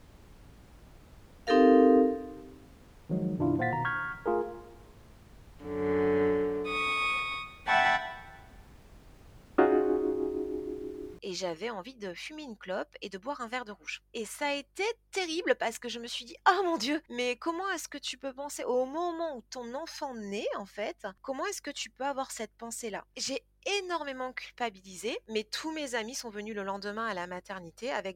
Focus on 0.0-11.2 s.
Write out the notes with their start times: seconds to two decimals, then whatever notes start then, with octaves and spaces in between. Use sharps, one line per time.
1.47 C4 D#4 G4 A4 A#4 F5
3.09 D#3 F3 F#3 G#3 D#4
3.38 F#2 B2 D#3 D4 E4 F4
3.58 A#2 C5 F5 F#5 A6 B6
3.72 B2 D#3 A#5
3.85 C#6 F6 G6 G#6 B6
4.26 A3 F4 G#4 A#4
5.63 F#2 D3
6.68 C#6 D#6
7.66 E5 F#5 G5 A5 B5 C#6
9.58 C#4 D#4 F4 F#4 G#4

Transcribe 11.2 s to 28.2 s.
et j'avais envie de fumer une clope et de boire un verre de rouge. Et ça a été terrible parce que je me suis dit "Oh mon dieu, mais comment est-ce que tu peux penser au moment où ton enfant naît en fait Comment est-ce que tu peux avoir cette pensée-là? J'ai énormément culpabilisé, mais tous mes amis sont venus le lendemain à la maternité avec